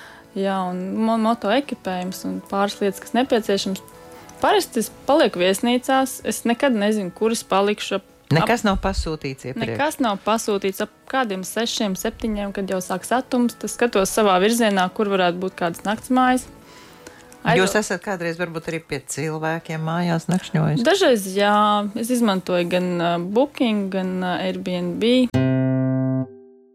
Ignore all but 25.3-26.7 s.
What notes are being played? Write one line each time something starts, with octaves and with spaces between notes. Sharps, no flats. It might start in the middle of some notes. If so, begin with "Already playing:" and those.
C3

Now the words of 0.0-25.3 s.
jā, un mo- moto ekipējums un pāris lietas, kas nepieciešams. Parasti es palieku viesnīcās. Es nekad nezinu, kur es palikšu. ap- Nekas nav pasūtīts iepriekš. Nekas nav pasūtīts ap kādiem sešiem, septiņiem, kad jau sāk satums. Tad skatos savā virzienā, kur varētu būt kādas naktsmājas. Jūs esat kādreiz varbūt arī pie cilvēkiem mājās nakšņojis. Dažreiz, jā, es izmantoju gan Booking, gan Airbnb.